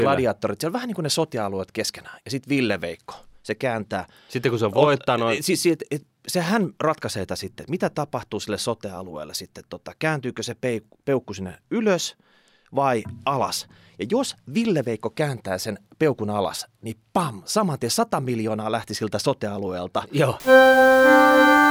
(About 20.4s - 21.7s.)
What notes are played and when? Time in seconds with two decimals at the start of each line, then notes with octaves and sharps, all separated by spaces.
20.47 C4 G5
20.76 C4
21.04 D4
21.33 D4